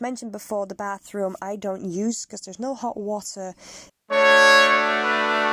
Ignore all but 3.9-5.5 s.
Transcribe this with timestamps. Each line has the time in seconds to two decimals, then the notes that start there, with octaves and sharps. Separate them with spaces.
4.10 A3 D4 F#4 C#5
5.00 B4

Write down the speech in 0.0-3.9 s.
mentioned before, the bathroom I don't use because there's no hot water